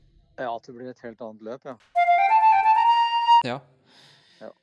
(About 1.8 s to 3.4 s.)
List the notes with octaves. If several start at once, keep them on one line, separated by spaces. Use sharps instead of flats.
F5
F5
G5
A5
A5
G5
A5
A#5
A#5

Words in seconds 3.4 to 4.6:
Ja. Ja.